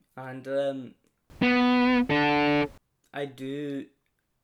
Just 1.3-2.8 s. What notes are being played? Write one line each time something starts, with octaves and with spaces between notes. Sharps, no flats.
B3
D4 A4